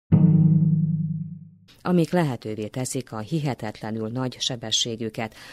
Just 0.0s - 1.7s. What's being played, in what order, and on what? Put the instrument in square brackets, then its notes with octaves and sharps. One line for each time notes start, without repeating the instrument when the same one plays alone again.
[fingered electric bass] G#2 D#3 F3 F#3